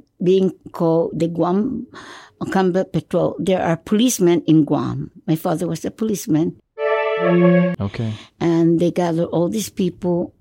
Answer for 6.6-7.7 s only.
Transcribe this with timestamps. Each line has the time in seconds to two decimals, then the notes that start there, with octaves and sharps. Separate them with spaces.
6.76 A4 D5 E5
7.17 F3 C#5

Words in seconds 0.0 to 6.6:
being called the Guam Combat Patrol. There are policemen in Guam. My father was a policeman.